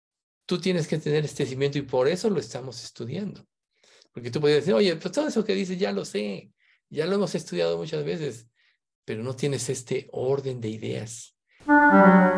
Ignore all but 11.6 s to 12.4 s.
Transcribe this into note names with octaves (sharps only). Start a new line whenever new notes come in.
D4
D4
G3
F#3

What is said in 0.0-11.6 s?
tú tienes que tener este cimiento y por eso lo estamos estudiando. Porque tú podrías decir, oye, pues todo eso que dices ya lo sé, ya lo hemos estudiado muchas veces, pero no tienes este orden de ideas